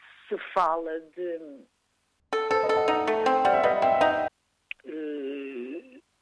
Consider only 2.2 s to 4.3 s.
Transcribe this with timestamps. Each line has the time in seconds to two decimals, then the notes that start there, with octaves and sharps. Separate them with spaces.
2.33 A4
2.51 A4 C5
2.63 B4 D#5
2.69 A4
2.76 D#5 F#5
2.88 D#4 D#5 F#5
3.07 A3
3.26 C4
3.45 G3 F#5
3.53 E5
3.63 G3 B4 D#5
3.82 C4 E5 G5
3.94 E5
4.01 D#4 D#5 F#5